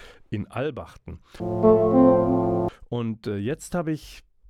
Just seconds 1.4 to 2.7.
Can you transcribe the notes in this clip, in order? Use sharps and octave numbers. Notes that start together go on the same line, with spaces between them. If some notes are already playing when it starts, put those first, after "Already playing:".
Already playing: A2 F3
A3
C4